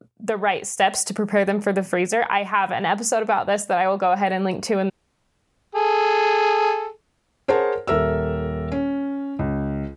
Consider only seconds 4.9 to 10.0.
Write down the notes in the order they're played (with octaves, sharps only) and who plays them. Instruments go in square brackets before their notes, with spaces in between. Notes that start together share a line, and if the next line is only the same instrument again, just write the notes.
[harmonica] G#4 A4
[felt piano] G#4 A#4 C5 C#5 F#5 A5
D#1 A4 A#4 E5 E6
C#4
C#2